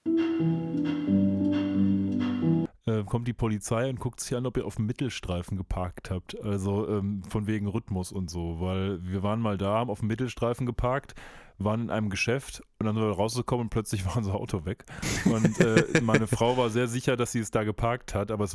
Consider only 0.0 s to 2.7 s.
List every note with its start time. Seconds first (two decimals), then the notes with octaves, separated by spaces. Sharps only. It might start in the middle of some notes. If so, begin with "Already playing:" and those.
0.06 E4
0.39 E3
0.73 D4
1.07 G2
1.40 D4
1.74 G2
2.07 B3
2.42 E3